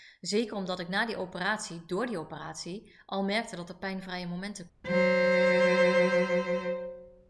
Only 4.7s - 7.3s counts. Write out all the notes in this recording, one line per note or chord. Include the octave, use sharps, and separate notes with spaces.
F#3 C5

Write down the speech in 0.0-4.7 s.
Zeker omdat ik na die operatie, door die operatie, al merkte dat er pijnvrije momenten